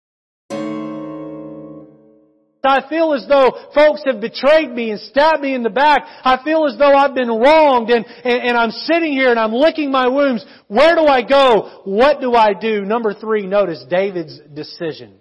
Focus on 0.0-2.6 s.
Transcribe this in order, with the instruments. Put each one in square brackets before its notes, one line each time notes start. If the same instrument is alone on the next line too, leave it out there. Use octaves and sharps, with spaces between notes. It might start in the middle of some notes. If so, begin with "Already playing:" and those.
[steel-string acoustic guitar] D2 D#3 A3 C5 C#5